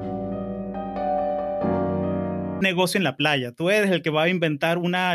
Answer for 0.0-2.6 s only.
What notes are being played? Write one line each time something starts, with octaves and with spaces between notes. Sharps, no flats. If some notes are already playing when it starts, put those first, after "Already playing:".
Already playing: A1 G2 F#3 D5 F#5
D#5
D#5 G5
D5 F#5
D5
D5
F#2 D#3 F#3 A#3 D5
D#5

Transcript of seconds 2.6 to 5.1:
negocio en la playa. Tú eres el que va a inventar una